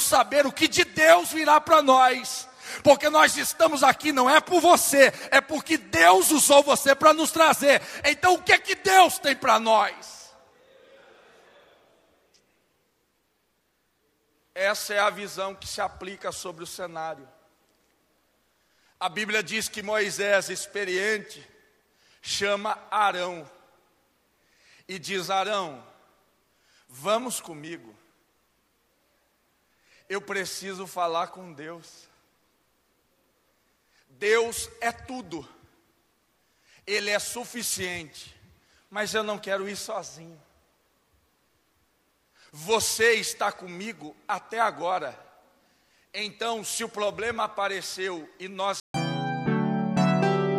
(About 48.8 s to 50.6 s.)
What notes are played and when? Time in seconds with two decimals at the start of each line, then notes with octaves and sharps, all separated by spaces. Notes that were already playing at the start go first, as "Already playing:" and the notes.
48.94 C#3 E3 B3 G5
49.46 D3 F#3 A3
49.96 D3 F#3 B3 E5
50.22 G4